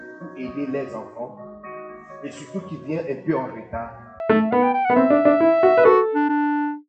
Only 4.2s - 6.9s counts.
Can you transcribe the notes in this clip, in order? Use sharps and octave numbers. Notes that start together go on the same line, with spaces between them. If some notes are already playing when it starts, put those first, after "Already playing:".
Already playing: E5
A3
B3 F#5
G5
G5
B3 F#5
C4 E5
D4
D4
E4
F#4
B4
F#4 A4
D4
D4